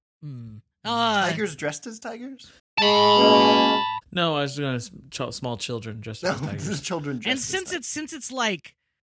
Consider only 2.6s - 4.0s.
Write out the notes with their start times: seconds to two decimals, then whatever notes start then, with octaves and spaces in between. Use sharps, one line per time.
2.78 G#3 A5 B5
3.17 B2 A#3 C#4